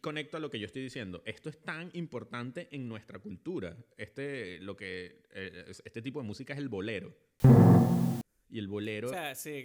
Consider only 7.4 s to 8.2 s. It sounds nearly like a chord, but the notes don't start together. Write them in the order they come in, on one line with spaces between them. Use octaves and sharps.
C3 A#3 A2 F3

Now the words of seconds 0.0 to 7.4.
conecto a lo que yo estoy diciendo. Esto es tan importante en nuestra cultura. Este, lo que, eh, este tipo de música es el bolero.